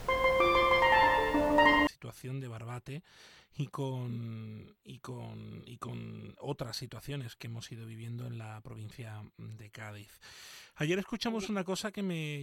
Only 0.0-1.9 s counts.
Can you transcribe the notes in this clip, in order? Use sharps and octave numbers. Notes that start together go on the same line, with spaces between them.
C5 C6
C5 C6
F4 D6
C5 C6
C5 C6
A#5
C5
A5
D4 A#5
A4
D4
D4
A#5
D4 C6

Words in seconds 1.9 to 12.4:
situación de Barbate y con, y, con, y con otras situaciones que hemos ido viviendo en la provincia de Cádiz. Ayer escuchamos una cosa que me